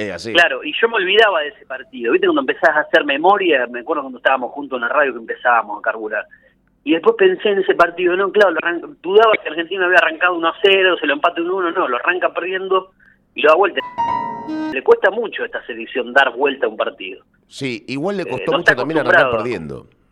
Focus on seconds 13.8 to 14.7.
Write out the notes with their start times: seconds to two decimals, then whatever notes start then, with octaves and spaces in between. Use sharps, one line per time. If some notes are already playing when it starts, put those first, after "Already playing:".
Already playing: B5
13.98 A#5
14.08 B5
14.47 D#4